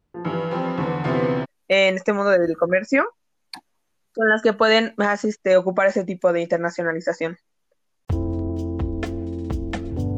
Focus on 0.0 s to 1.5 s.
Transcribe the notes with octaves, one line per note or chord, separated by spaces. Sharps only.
F3
G2 E3
F3 C4
E2 D3
C3 E3 B3 F4